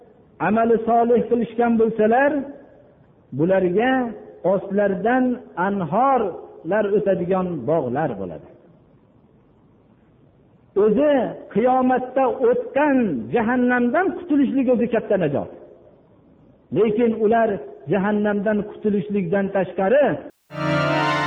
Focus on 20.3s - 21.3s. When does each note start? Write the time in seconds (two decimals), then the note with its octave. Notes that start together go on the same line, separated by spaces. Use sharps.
20.49 F2 D3 D#4 D5 E5 F6
20.85 F5 F#5 A5 A#5 C6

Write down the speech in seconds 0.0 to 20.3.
amali solih qilishgan bo'lsalar bularga ostlaridan anhorlar o'tadigan bog'lar bo'ladi. O'zi qiyomatda o'tgan jahannamdan qutulishlik o'zi katta najot. Lekin ular jahannamdan qutulishlikdan tashqari